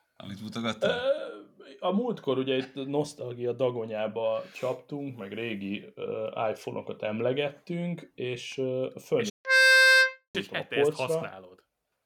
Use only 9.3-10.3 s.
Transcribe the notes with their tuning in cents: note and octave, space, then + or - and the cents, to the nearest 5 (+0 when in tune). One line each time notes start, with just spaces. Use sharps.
C5 +5